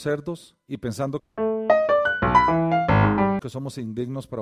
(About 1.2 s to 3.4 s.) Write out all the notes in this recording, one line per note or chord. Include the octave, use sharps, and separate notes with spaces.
A3
D#5
D5
F#6
B1
B5
E3
F5
G#1
G#2
G3